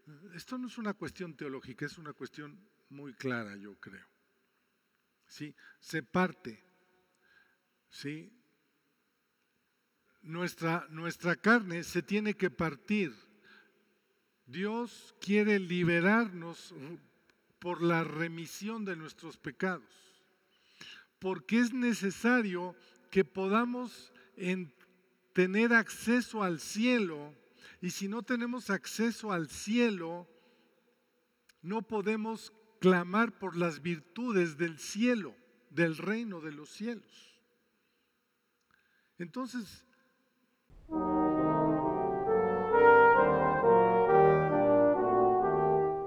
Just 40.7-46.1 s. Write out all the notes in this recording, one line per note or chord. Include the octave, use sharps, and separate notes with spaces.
D#2 D#3 F#3 D#4
C2 C3 D#3 A3 C4
D2 C3 F#3 A3 C4 G4
G2 F#3 A#3 A4
G2 D3 G3 C4 A#4
D#2 D3 G3 C4 C5
A#2 F#3 A#3 A#4
D#2 D#3 G3 G4
A#2 G3 A#3 D4
A#2 A3 C4 F#4
D#2 D#3 A3 C4 G4